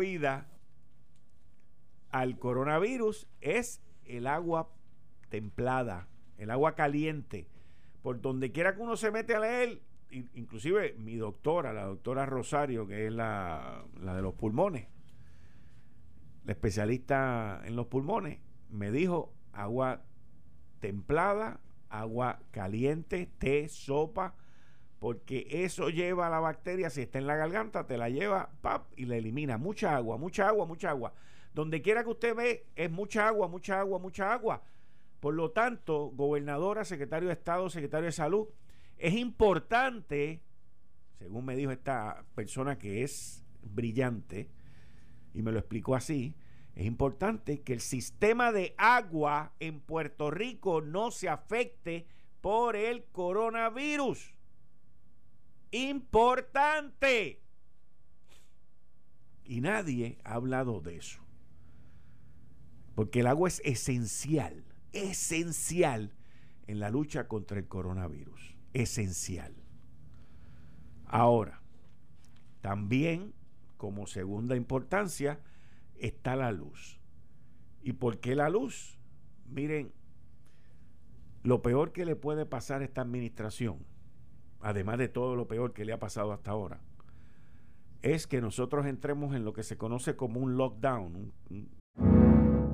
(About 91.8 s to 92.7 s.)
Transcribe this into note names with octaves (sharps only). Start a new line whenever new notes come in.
C#2 F#2 A2 D#3 A3 B3